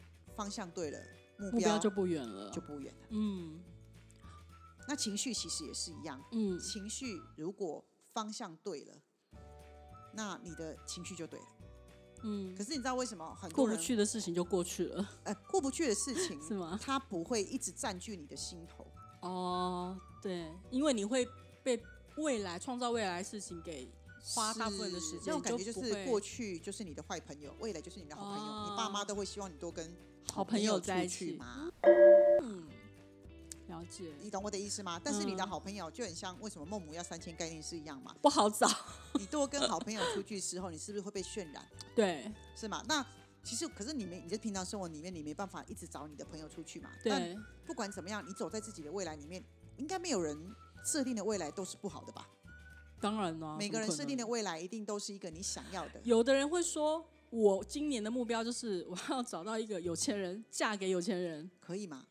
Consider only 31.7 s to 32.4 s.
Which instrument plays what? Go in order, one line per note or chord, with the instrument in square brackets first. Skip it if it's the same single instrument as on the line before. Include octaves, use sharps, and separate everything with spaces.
[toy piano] F4 D5 F5